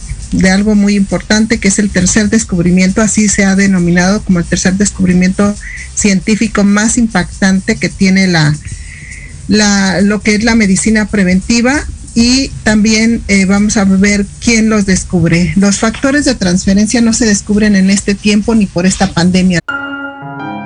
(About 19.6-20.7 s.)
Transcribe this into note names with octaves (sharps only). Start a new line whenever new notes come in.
C#4 F6
C#4
C#4
C#3
G#2 G5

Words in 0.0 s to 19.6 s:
de algo muy importante que es el tercer descubrimiento, así se ha denominado como el tercer descubrimiento científico más impactante que tiene la, lo que es la medicina preventiva y también eh, vamos a ver quién los descubre. Los factores de transferencia no se descubren en este tiempo ni por esta pandemia.